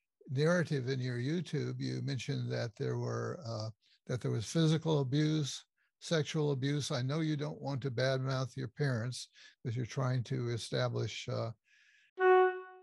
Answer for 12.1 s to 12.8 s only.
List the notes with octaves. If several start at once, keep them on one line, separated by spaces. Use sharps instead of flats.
F#4